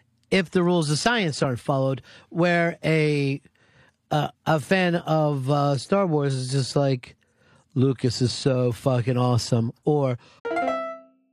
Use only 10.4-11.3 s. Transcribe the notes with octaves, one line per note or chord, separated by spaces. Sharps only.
A#4
E4
F5
C4
E5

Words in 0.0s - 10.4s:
if the rules of science aren't followed. Where a uh, a fan of uh, Star Wars is just like, Lucas is so fucking awesome, or